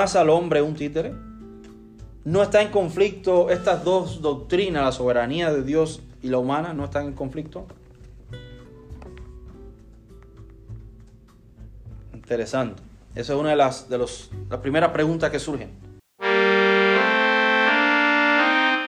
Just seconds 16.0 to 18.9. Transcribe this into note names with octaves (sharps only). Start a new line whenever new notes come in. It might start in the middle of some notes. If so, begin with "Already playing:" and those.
G3 A#3
A3 C4
A#3 D4
C4 D#4